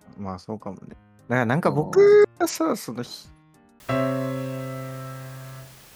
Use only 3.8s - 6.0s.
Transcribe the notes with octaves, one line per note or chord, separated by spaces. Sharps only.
C3 C4 C#5 E5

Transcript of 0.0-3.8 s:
まあそうかもね。だからなんか僕がさ、そのひ、